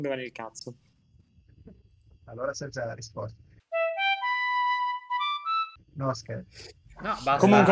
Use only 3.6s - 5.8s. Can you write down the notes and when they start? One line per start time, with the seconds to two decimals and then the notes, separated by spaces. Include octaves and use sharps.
3.72 E5
3.96 G5
4.21 B5
5.10 B5
5.19 D6
5.45 E6